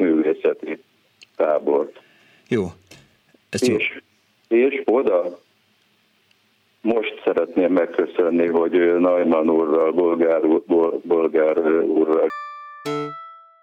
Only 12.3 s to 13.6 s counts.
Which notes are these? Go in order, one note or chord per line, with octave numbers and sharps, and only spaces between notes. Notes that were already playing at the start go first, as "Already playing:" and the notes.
Already playing: D5
D3 E5